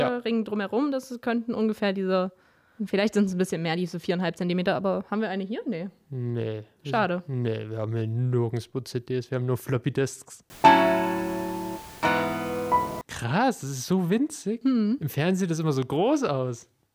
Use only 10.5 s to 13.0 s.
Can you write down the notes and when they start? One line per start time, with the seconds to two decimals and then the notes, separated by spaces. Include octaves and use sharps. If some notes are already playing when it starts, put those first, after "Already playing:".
10.64 A2 F#3 C#4 E4 A5
12.03 G#2 E3 B3
12.72 B5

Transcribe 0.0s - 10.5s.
Ja. Ring drumherum. Das könnten ungefähr diese, vielleicht sind es ein bisschen mehr, diese 4,5 Zentimeter, aber haben wir eine hier? Nee. Nee. Schade. Nee, wir haben hier nirgendwo CDs, wir haben nur Floppy Disks.